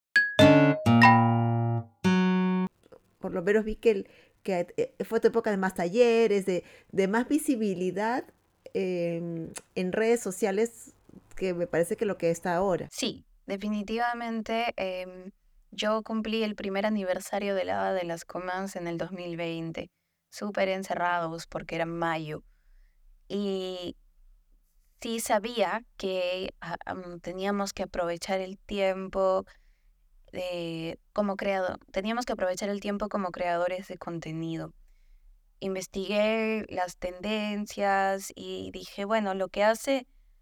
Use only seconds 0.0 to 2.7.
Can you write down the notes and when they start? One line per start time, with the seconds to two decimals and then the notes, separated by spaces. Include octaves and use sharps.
0.16 G#6
0.39 D3 C#4 D4 D#5
0.86 A#2
1.02 G5 B5 A#6
2.04 F#3